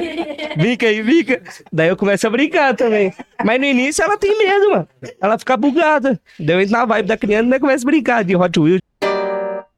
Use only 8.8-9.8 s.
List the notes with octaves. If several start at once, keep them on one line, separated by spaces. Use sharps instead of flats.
F#3 G3 A#3 G4 D5 D#5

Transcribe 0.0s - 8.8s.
Brinca aí, brinca. Daí eu começo a brincar também. Mas no início ela tem medo, mano. Ela fica bugada. Daí eu entro na vibe da criança e começa a brincar de Hot Wheels.